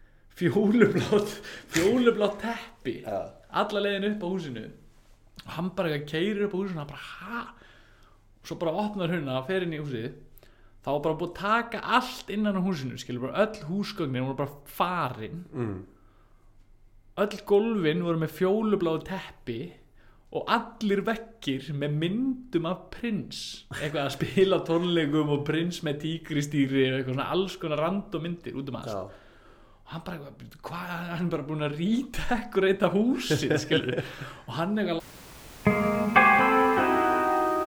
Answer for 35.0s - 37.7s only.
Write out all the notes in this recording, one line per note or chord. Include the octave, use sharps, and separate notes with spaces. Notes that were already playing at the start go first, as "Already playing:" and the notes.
G#3 A#3
F#4 G4 C5 G#5
C4 A4 B5 E6
D#4 E4 F#4 G4